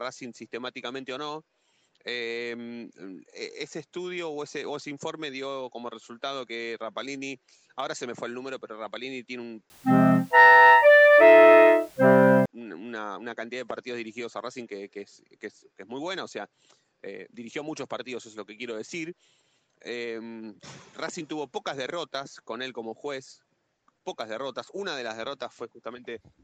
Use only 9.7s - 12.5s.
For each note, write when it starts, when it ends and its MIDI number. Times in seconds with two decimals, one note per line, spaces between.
9.85 10.16 48
9.85 10.16 53
9.85 10.16 56
9.85 10.16 60
10.32 10.75 71
10.32 10.75 76
10.32 10.75 79
10.32 10.75 81
10.32 10.75 82
10.82 11.17 74
11.19 11.80 63
11.19 11.80 65
11.19 11.80 69
11.19 11.80 75
11.19 11.80 76
11.98 12.42 48
11.98 12.42 55
11.98 12.42 60
11.98 12.42 72